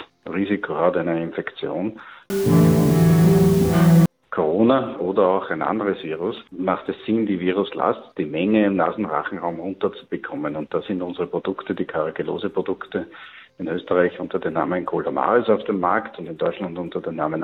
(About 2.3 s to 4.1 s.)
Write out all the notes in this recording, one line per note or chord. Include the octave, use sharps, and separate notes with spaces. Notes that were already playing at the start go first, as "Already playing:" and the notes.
Already playing: G3
A2 D3 E3
A2 E3 F#3
G3
E3 F#3 C4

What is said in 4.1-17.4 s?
Corona oder auch ein anderes Virus, macht es Sinn, die Viruslast, die Menge im Nasenrachenraum runterzubekommen. Und da sind unsere Produkte, die Caragillose-Produkte, in Österreich unter dem Namen Colamaris auf dem Markt und in Deutschland unter dem Namen